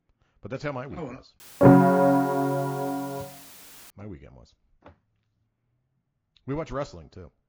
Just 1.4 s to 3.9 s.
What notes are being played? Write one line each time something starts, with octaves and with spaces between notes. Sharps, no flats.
C#3 F#3 C#4